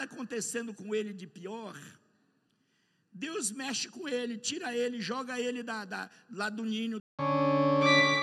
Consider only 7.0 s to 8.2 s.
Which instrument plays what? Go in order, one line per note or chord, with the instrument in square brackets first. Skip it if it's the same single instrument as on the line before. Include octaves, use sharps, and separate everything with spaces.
[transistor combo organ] D3 C#4
[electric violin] D6 B6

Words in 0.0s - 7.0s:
acontecendo com ele de pior, Deus mexe com ele, tira ele, joga ele da, da, lá do ninho